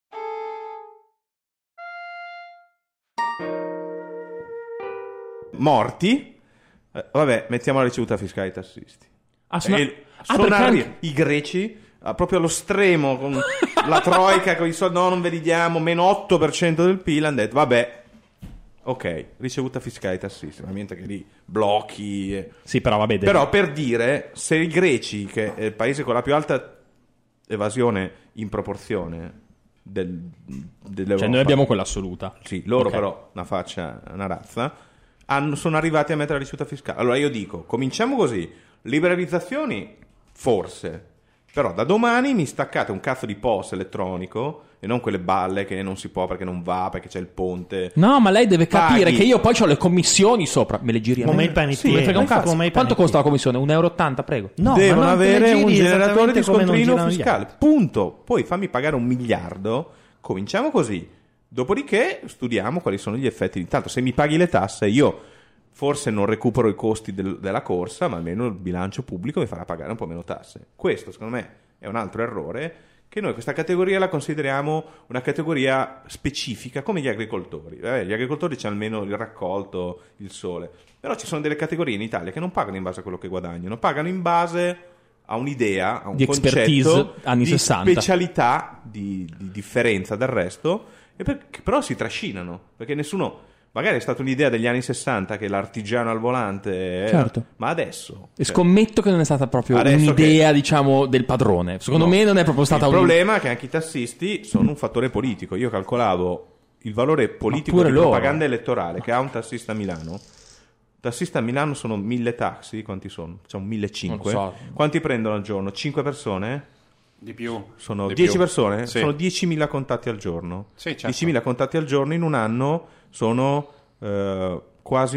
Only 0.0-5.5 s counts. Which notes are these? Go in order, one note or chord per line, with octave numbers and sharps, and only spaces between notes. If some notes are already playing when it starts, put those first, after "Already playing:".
G#4 A4
F5
A#5 D6
F3 D#4 A#4 C#5
G4 B4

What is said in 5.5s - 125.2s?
morti, eh, vabbè, mettiamo la ricevuta fiscale ai tassisti. Ah, sono- E ah, anche- i greci, ah, proprio allo stremo, con la troica, con i soldi, no, non ve li diamo, meno 8% del PIL, hanno detto, vabbè, ok, ricevuta fiscale ai tassisti, ovviamente che lì blocchi... e- Sì, però vabbè. deve- però per dire, se i greci, che è il paese con la più alta evasione in proporzione del, dell'Europa, Cioè, noi abbiamo quella assoluta. sì, loro Ok. però una faccia, una razza, hanno- sono arrivati a mettere la ricevuta fiscale. Allora io dico, cominciamo così, liberalizzazioni, forse, però da domani mi staccate un cazzo di POS elettronico e non quelle balle che non si può perché non va, perché c'è il ponte. No, ma lei deve capire Paghi. che io poi ho le commissioni sopra. Me le giri a me? Come. Sì, me frega un cazzo. come Quanto costa la commissione? 1,80 euro, prego. No, devono avere un generatore di scontrino fiscale. Punto. Poi fammi pagare un miliardo. Cominciamo così. Dopodiché studiamo quali sono gli effetti. Intanto, se mi paghi le tasse, io forse non recupero i costi del- della corsa, ma almeno il bilancio pubblico mi farà pagare un po' meno tasse. Questo, secondo me, è un altro errore. Che noi questa categoria la consideriamo una categoria specifica, come gli agricoltori. Eh, gli agricoltori c'è almeno il raccolto, il sole. Però ci sono delle categorie in Italia che non pagano in base a quello che guadagnano, pagano in base a un'idea, a un Di concetto expertise anni di 60. specialità, di, di differenza dal resto, per- che però si trascinano, perché nessuno... Magari è stata un'idea degli anni 60 che l'artigiano al volante... eh, Certo. Ma adesso... E cioè, scommetto che non è stata proprio un'idea, diciamo, del padrone. Secondo No. me non è proprio stata Il un- problema è che anche i tassisti sono un fattore politico. Io calcolavo il valore politico di loro. propaganda elettorale che ha un tassista a Milano. Tassista a Milano sono mille taxi, quanti sono? C'è un 1500. Non so. Quanti prendono al giorno? 5 persone? Di più. Sono Di 10 più. persone? Sì. Sono 10.000 contatti al giorno. Sì, certo. 10.000 contatti al giorno in un anno sono eh, quasi